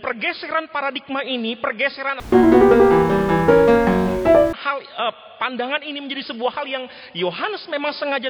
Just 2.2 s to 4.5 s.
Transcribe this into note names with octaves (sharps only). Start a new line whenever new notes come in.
A#2 F#4
E4
B3 F#4
G4
A#3 A#4
G4
E3
G3
E3
C#4 A#4
A#3
F#2
F#3
E4 E5
D5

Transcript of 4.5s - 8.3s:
hal uh, pandangan ini menjadi sebuah hal yang Yohanes memang sengaja